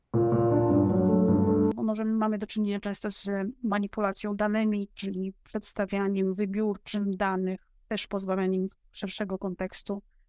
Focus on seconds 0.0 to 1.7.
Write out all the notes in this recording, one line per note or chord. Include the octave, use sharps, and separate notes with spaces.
A#2
A#2
D4
G2
F#3
A3
G2
A3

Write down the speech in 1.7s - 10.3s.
możemy, mamy do czynienia często z manipulacją danymi, czyli przedstawianiem wybiórczym danych, też pozbawianiem szerszego kontekstu,